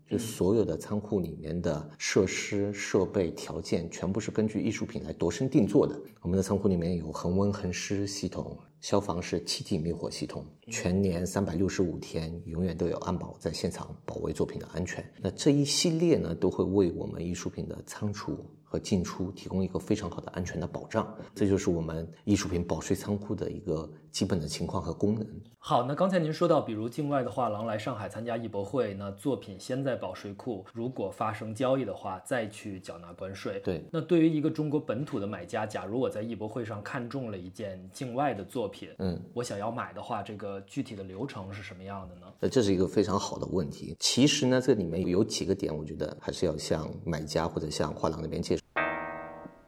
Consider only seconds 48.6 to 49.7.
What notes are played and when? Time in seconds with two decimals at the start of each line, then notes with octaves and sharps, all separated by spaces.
48.76 E2 D#3 A#3 D#4 E4 A5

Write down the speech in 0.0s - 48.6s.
就所有的仓库里面的设施、设备、条件，全部是根据艺术品来度身定做的。我们的仓库里面有恒温恒湿系统，消防是气体灭火系统，全年三百六十五天永远都有安保在现场保卫作品的安全。那这一系列呢，都会为我们艺术品的仓储。和进出提供一个非常好的安全的保障，这就是我们艺术品保税仓库的一个基本的情况和功能。好，那刚才您说到，比如境外的画廊来上海参加艺博会，那作品先在保税库，如果发生交易的话，再去缴纳关税。对，那对于一个中国本土的买家，假如我在艺博会上看中了一件境外的作品，嗯，我想要买的话，这个具体的流程是什么样的呢？呃，这是一个非常好的问题。其实呢，这里面有几个点，我觉得还是要向买家或者向画廊那边介绍。